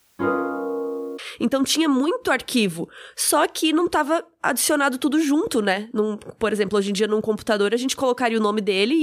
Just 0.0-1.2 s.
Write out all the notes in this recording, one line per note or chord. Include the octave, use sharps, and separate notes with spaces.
C#4 F4 A#4 B4 D#5